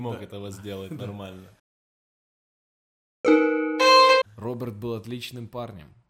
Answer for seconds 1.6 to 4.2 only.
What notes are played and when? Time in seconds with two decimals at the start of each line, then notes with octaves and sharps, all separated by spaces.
3.25 D#4 A#4 B4
3.79 C5